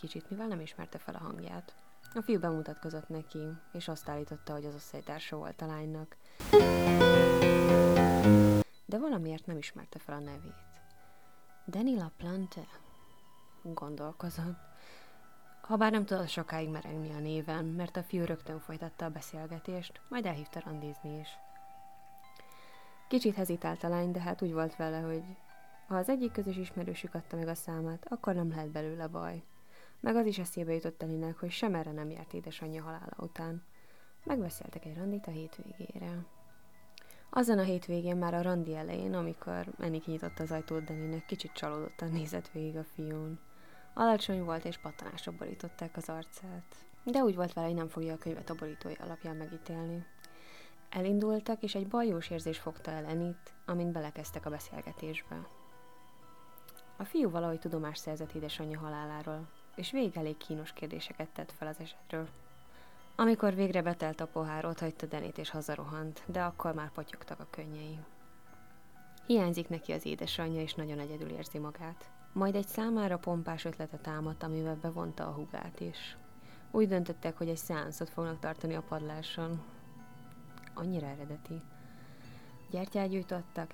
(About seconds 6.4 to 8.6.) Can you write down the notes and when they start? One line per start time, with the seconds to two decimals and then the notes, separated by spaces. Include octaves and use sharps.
6.53 G#4
6.59 F2 F4
6.87 F3
7.00 B4
7.14 C3
7.42 F3
7.69 F2
7.96 F2
8.23 G#2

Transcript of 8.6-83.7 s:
de valamiért nem ismerte fel a nevét. Danny LaPlante? Gondolkozott. Habár nem tudott sokáig merengni a néven, mert a fiú rögtön folytatta a beszélgetést, majd elhívta randizni is. Kicsit hezitált a lány, de hát úgy volt vele, hogy ha az egyik közös ismerősük adta meg a számát, akkor nem lehet belőle baj. Meg az is eszébe jutott Elinek, hogy sem erre nem járt édesanyja halála után. Megbeszéltek egy randit a hétvégére. Azon a hétvégén már a randi elején, amikor Eni kinyitotta az ajtót Deninek, kicsit csalódottan nézett végig a fiún. Alacsony volt, és pattanásra borították az arcát. De úgy volt vele, hogy nem fogja a könyvet a borítója alapján megítélni. Elindultak, és egy bajós érzés fogta el Enit, amint belekezdtek a beszélgetésbe. A fiú valahogy tudomást szerzett édesanyja haláláról, és végig elég kínos kérdéseket tett fel az esetről. Amikor végre betelt a pohár, ott hagyta Denét és hazarohant, de akkor már potyogtak a könnyei. Hiányzik neki az édesanyja, és nagyon egyedül érzi magát. Majd egy számára pompás ötlete támadt, amivel bevonta a hugát is. Úgy döntöttek, hogy egy szeánszot fognak tartani a padláson. Annyira eredeti. Gyertyát gyújtottak